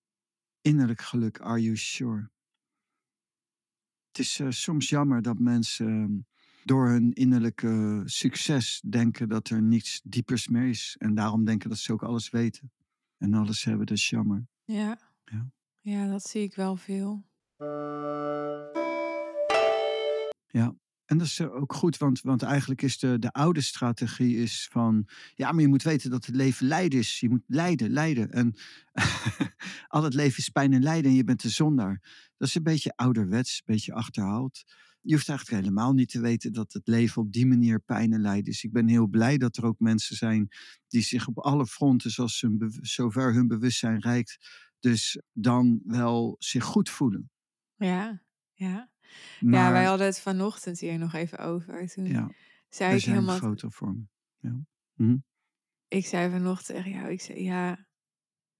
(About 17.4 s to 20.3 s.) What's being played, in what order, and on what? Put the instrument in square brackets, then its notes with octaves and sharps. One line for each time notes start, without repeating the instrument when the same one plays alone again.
[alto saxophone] D3 [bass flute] D5
[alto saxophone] E4 [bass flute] D5
[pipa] G4 E5 [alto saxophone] A4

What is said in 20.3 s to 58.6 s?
Ja. En dat is ook goed, want, want eigenlijk is de, de oude strategie is van... Ja, maar je moet weten dat het leven lijden is. Je moet lijden, lijden. En al het leven is pijn en lijden en je bent de zondaar. Dat is een beetje ouderwets, een beetje achterhaald. Je hoeft eigenlijk helemaal niet te weten dat het leven op die manier pijn en lijden is. Ik ben heel blij dat er ook mensen zijn die zich op alle fronten, zoals hun, zover hun bewustzijn reikt, dus dan wel zich goed voelen. Ja, ja. Maar, ja, wij hadden het vanochtend hier nog even over. Toen ja, zei ik zijn helemaal... grotere vormen. Ja. Mhm. Ik zei vanochtend tegen jou, ik zei ja,